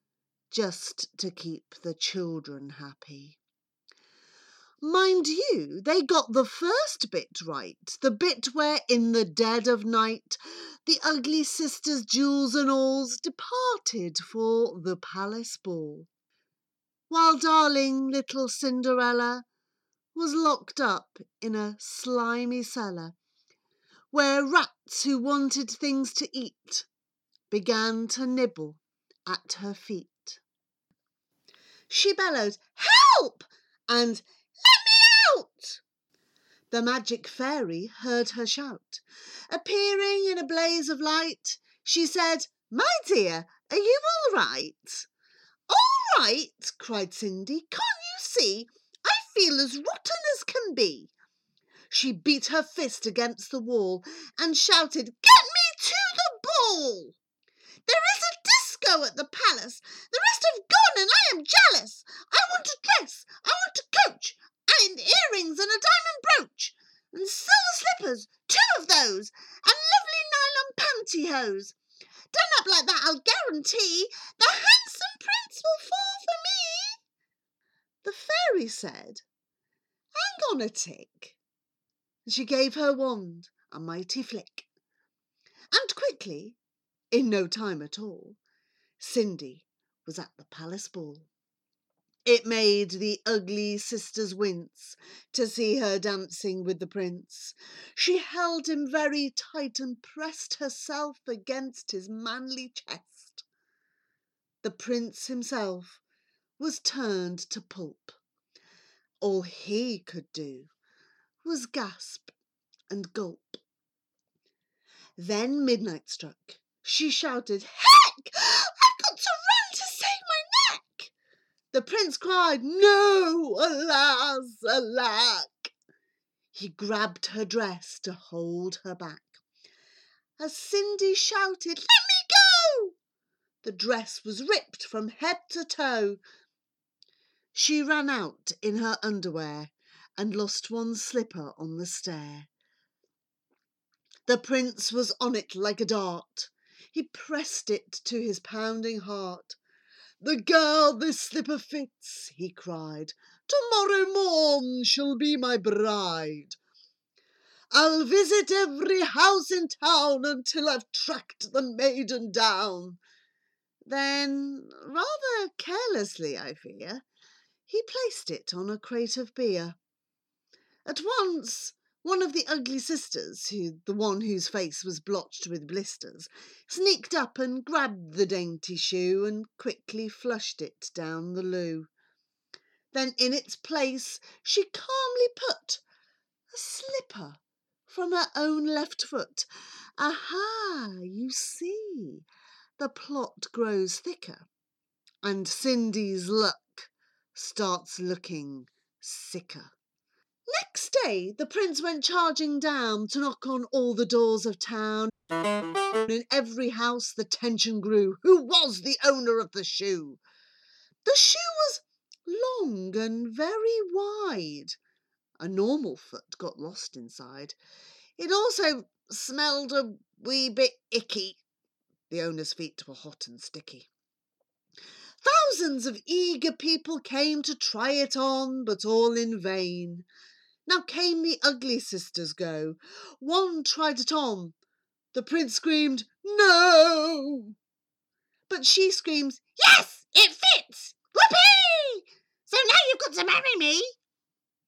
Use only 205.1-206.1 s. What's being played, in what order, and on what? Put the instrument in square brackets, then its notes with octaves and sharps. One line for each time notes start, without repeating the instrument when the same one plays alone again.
[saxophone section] E3
G#3
E3
G4
A3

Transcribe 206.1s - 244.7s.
In every house the tension grew. Who was the owner of the shoe? The shoe was long and very wide. A normal foot got lost inside. It also smelled a wee bit icky. The owner's feet were hot and sticky. Thousands of eager people came to try it on, but all in vain. Now came the ugly sisters go. One tried it on. The prince screamed, No! But she screams, Yes, it fits! Whoopee! So now you've got to marry me.